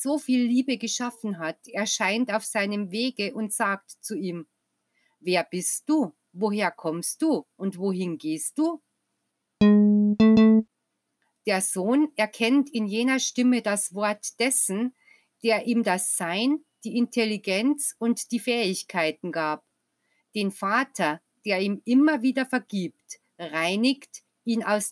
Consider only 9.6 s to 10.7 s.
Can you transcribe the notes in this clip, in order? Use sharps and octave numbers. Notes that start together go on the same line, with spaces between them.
G#3
A3
A3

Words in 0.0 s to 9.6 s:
so viel Liebe geschaffen hat, erscheint auf seinem Wege und sagt zu ihm, Wer bist du? Woher kommst du? Und wohin gehst du?